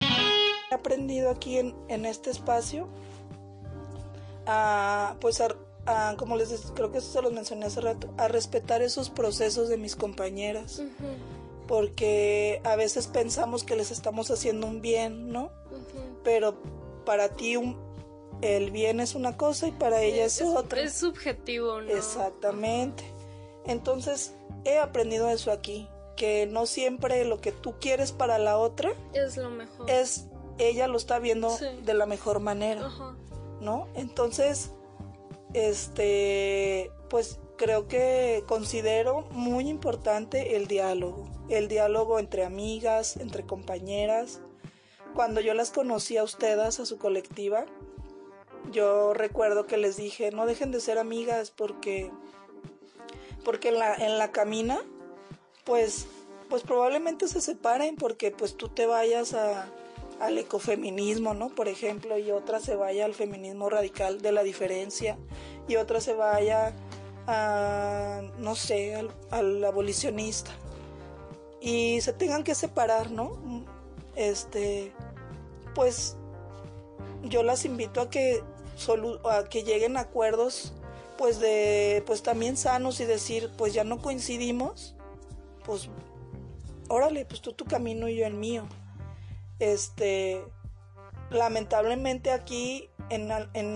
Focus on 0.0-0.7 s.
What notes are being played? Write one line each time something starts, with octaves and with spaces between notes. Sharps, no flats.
C#4
B3
G#4